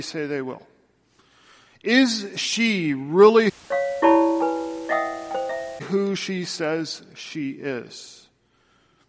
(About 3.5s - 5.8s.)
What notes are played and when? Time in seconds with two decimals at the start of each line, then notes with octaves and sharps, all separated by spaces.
3.70 C#5 F5
4.02 E4 G4 C#5 D5 A5 B5
4.40 B4 G#5
4.89 D#5 E5 F#5 G5 D#6 E6
5.31 C5 G5
5.49 E5